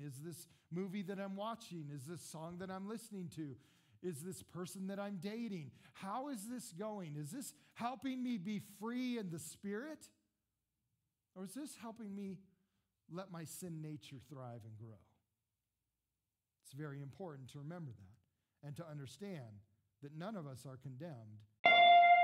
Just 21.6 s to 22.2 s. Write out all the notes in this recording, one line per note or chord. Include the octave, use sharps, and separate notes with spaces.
F5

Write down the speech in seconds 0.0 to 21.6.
Is this movie that I'm watching? Is this song that I'm listening to? Is this person that I'm dating? How is this going? Is this helping me be free in the Spirit? Or is this helping me let my sin nature thrive and grow? It's very important to remember that and to understand that none of us are condemned